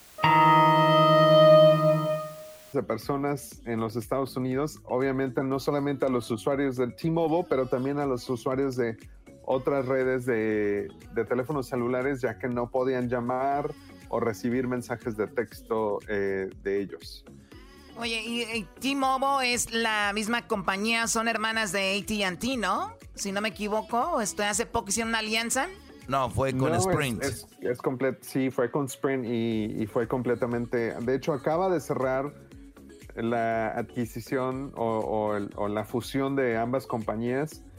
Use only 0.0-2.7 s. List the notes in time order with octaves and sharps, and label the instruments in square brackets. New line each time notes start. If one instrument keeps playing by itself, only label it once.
[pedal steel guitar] D#3 E3 A#5 [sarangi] D#5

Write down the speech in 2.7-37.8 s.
de personas en los Estados Unidos. Obviamente no solamente a los usuarios del T-Mobile, pero también a los usuarios de otras redes de, teléfonos celulares, ya que no podían llamar o recibir mensajes de texto eh, de ellos. Oye, y, T-Mobile es la misma compañía, son hermanas de AT&T, ¿no? Si no me equivoco, esto hace poco hicieron una alianza. No, fue con No, Sprint. Es, es complet- sí, fue con Sprint y, y fue completamente. De hecho, acaba de cerrar la adquisición o, o el- o la fusión de ambas compañías